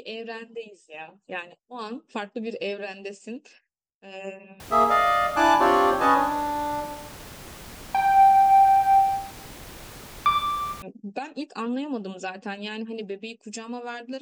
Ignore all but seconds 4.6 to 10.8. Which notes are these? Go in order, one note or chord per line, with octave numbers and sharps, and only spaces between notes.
A#3 G#4 E5
D5 D#5 F5
D4 E4 G#5 A5 D6 F#6
C4 D4 F4 G4 C#5 D5
C#4 B4 C#5 D#5 G#5 A5
D4
G5
D6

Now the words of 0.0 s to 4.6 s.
evrendeyiz ya. Yani o an farklı bir evrendesin. Ee,